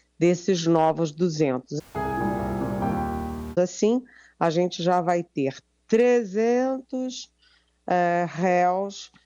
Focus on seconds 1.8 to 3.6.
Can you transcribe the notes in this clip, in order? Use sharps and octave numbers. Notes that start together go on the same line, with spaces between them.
C2 G#4 G#5
A#2 G3
C2
A#2 G3
D#2 G4 G5